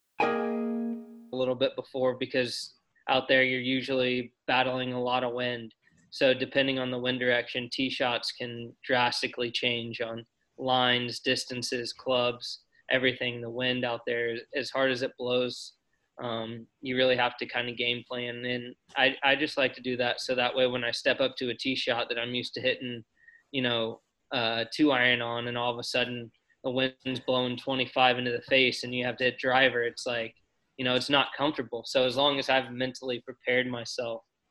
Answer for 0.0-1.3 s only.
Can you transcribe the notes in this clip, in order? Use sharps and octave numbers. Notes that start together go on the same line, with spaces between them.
A#3 G#4 A#4 D#5 G5 G#5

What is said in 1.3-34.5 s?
little bit before because out there you're usually battling a lot of wind. So depending on the wind direction, tee shots can drastically change on lines, distances, clubs, everything. The wind out there, as hard as it blows, um, you really have to kind of game plan. And I, I just like to do that so that way when I step up to a tee shot that I'm used to hitting, you know, uh, two iron on, and all of a sudden the wind's blowing 25 into the face, and you have to hit driver. It's like, you know, it's not comfortable. So as long as I've mentally prepared myself